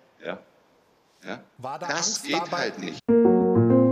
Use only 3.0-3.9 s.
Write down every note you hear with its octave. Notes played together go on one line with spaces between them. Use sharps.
A#3
F#3
A#3
A#2
C4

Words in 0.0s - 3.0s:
ja. Ja? War da das Angst geht dabei, halt nicht.